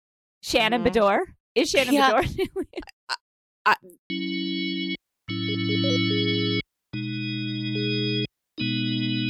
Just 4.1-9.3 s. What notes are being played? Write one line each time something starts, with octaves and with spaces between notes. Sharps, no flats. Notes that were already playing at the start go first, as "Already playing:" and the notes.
Already playing: F#3 C#4 E4
A2 F#3 C#4 E4
G#4
G#4
C#5
B4
G#4
B2 G#3 D#4
G#4
B2 G#3 B3 D#4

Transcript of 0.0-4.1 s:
Shannon Mhm. Beador. Is Shannon Yeah. Beador?